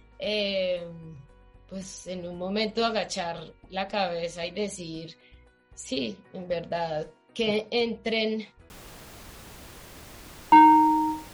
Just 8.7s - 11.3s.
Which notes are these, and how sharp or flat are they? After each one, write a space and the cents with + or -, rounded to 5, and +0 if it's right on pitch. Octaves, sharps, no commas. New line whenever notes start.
D#4 +5 A#5 -10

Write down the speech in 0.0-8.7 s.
em, pues en un momento agachar la cabeza y decir, sí, en verdad, que entren,